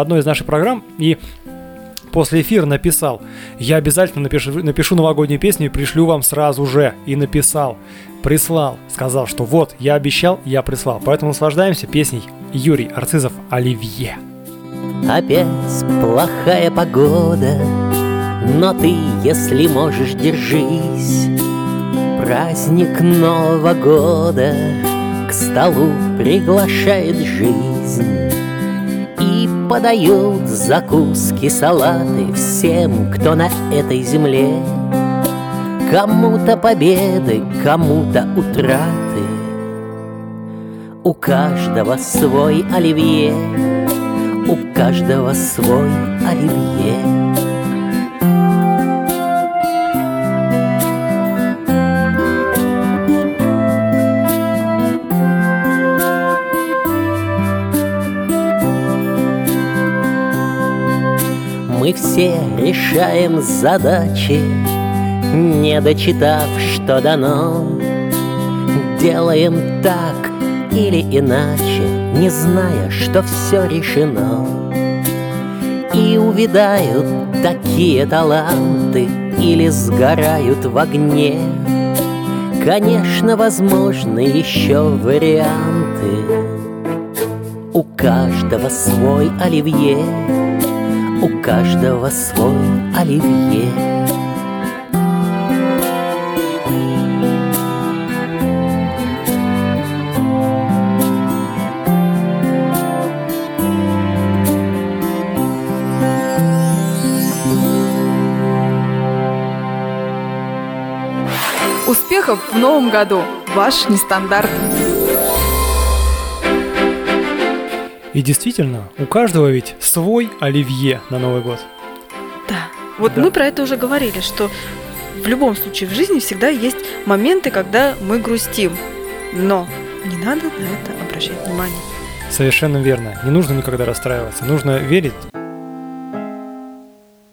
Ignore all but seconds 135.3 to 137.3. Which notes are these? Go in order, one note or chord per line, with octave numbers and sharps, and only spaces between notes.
E3 C4 A4
G#3 E5 F5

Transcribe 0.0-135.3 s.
одной из наших программ, и после эфира написал, я обязательно напишу, напишу новогоднюю песню и пришлю вам сразу же. И написал, прислал, сказал, что вот, я обещал, я прислал. Поэтому наслаждаемся песней Юрий Арцизов «Оливье». Опять плохая погода, но ты, если можешь, держись. Праздник Нового года к столу приглашает жизнь подают закуски, салаты всем, кто на этой земле Кому-то победы, кому-то утраты У каждого свой оливье у каждого свой оливье. Все решаем задачи, не дочитав, что дано. Делаем так или иначе, не зная, что все решено. И увядают такие таланты или сгорают в огне. Конечно, возможны еще варианты. У каждого свой оливье, у каждого свой оливье. Успехов в новом году! Ваш нестандарт. И действительно, у каждого ведь свой оливье на Новый год. Да. Вот Да. мы про это уже говорили, что в любом случае в жизни всегда есть моменты, когда мы грустим. Но не надо на это обращать внимание. Совершенно верно. Не нужно никогда расстраиваться. Нужно верить